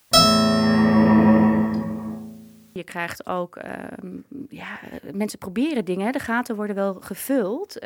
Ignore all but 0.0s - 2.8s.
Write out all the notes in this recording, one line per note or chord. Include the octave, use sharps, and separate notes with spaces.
E2 A2 E5